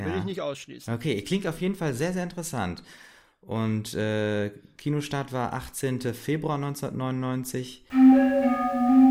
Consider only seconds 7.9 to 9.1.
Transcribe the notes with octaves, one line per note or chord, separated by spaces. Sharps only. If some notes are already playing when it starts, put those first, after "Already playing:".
C4
C#5
B3
C4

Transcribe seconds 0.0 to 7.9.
Ja. Will ich nicht ausschließen. Okay, klingt auf jeden Fall sehr, sehr interessant. Und äh, Kinostart war 18. Februar 1999.